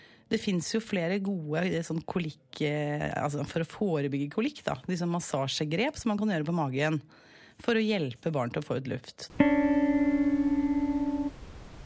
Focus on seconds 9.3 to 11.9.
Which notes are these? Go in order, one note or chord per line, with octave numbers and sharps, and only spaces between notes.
C#4 D4